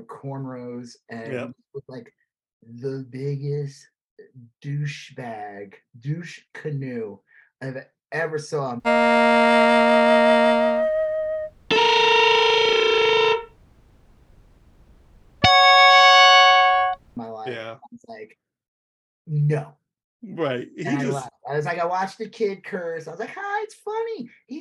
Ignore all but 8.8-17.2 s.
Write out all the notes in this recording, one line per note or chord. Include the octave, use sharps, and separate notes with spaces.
A#3 D#5
A4 A#4
C#5 F#5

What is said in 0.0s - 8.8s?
cornrows, and Yep. like the biggest douchebag, douche canoe I've ever saw in